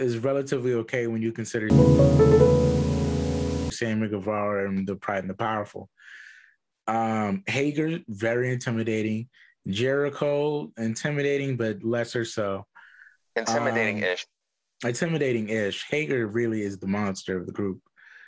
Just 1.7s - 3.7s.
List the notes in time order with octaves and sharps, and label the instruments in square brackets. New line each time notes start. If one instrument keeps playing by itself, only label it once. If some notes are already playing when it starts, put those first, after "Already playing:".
Already playing: [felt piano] E1 D2 C#3 E3
B4
C#5
A4
A4
B4